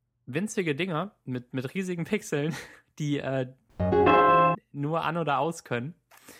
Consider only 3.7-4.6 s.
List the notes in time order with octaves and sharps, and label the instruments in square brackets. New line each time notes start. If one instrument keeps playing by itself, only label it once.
[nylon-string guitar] F#2 D#5
C#4 F#4 G#4
[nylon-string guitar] D4 E4 G#4 [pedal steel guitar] F4 C5 E5
[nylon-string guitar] E3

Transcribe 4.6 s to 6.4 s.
nur an oder aus können.